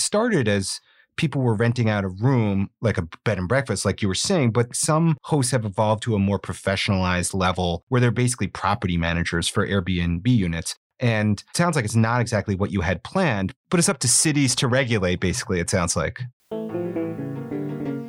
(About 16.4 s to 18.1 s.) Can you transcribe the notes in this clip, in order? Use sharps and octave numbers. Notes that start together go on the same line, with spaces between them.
E3 A3
A2
F3
G3
E3
A2
C#3 E3
A#3
D3 G3
A#3
D3
C#3 A#3